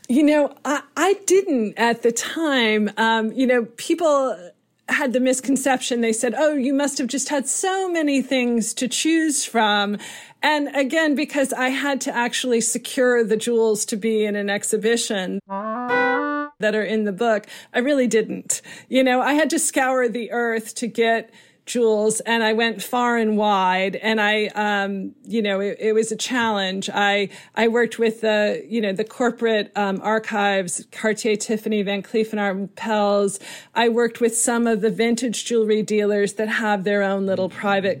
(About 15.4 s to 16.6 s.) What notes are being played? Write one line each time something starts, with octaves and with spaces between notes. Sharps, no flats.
G3
A3
B3
C4 B4
D4